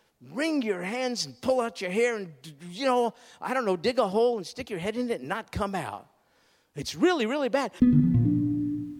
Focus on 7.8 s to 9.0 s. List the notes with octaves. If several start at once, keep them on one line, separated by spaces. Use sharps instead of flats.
B3
D3
F3
A#2
D4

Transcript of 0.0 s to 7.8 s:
wring your hands and pull out your hair and, you know, I don't know, dig a hole and stick your head in it and not come out. It's really, really bad.